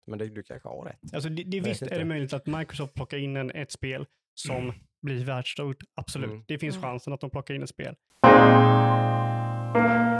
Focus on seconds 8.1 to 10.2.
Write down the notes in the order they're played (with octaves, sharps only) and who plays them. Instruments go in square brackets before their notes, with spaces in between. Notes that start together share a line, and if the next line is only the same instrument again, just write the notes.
[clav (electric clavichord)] A#2 G#3 D#4 G#4 [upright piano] C4
[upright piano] A#3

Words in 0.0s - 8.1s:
Men det, du kanske har rätt. Alltså, det, det, visst är det möjligt att Microsoft plockar in en, ett spel som blir världsstort. Absolut, Mm. det finns Mm. chansen att de plockar in ett spel.